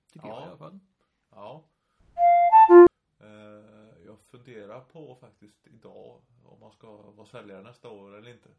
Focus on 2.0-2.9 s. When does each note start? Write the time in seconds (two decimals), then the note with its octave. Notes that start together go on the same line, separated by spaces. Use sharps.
2.18 F5
2.51 A5
2.69 F4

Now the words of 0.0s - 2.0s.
Tycker Ja. jag i alla fall. Ja.